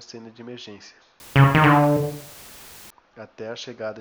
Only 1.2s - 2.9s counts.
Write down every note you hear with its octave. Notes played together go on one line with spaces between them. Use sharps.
C#3
D#3
D3